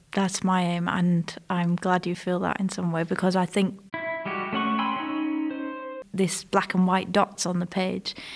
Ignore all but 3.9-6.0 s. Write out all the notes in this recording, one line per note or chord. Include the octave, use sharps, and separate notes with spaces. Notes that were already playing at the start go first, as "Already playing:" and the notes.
E4
G3 G#3 F#4 G4
A3 C#4 F#5 C#6
G5 G#5 B5 C6 E6
C#4 D#4
C5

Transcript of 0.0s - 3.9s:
That's my aim, and I'm glad you feel that in some way because I think